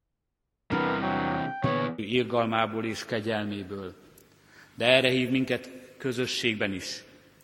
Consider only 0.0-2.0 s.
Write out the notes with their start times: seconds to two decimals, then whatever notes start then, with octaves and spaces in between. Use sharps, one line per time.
0.71 E2 C3 E3 G3 B3 D4 A#4
1.02 F#3 G5
1.63 E2 A#2 D3 B3 C#5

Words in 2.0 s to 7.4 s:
irgalmából és kegyelméből. De erre hív minket közösségben is,